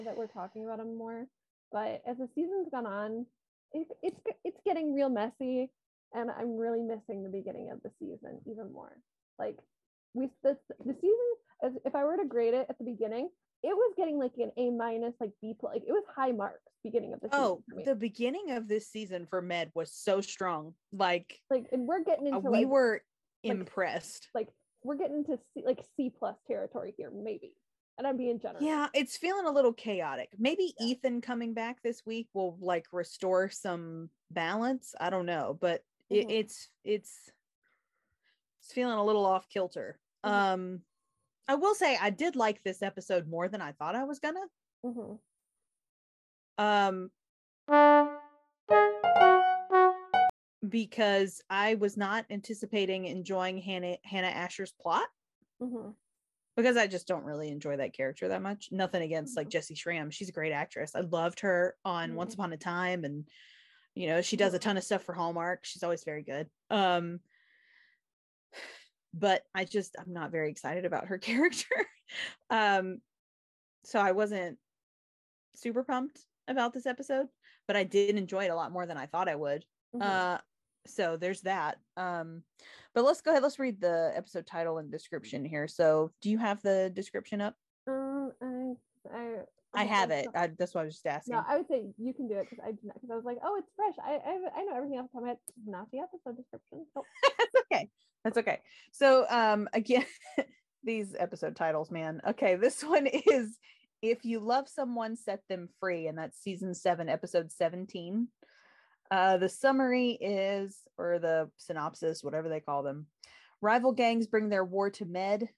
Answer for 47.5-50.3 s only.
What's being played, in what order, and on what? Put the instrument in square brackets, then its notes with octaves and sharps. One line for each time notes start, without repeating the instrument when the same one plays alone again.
[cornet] D4
[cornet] G#4 [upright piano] D#5
[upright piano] F5
F5
[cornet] F#4 [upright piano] F#5
[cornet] F#4
[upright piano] F#5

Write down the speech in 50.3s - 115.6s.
because I was not anticipating enjoying Hannah Hannah Asher's plot Mhm. Because I just don't really enjoy that character that much. Nothing against like Mhm. Jessy Schram. She's a great actress. I loved her on Once Mhm. Upon a Time and you know, she does a ton of stuff for Hallmark. She's always very good. Um but I just I'm not very excited about her character. um so I wasn't super pumped about this episode, but I did enjoy it a lot more than I thought I would. Mhm. Uh so there's that. Um but let's go ahead, let's read the episode title and description here. So do you have the description up? um, I, I, I have it. I, that's why I was just asking. no, I would say you can do it because I because I was like, oh, it's fresh. I, I I know everything else the top of my head. Not the episode description. Nope. that's okay. That's okay. So um again, these episode titles, man. Okay, this one is if you love someone, set them free, and that's season seven, episode 17. Uh the summary is or the synopsis, whatever they call them. Rival gangs bring their war to Med.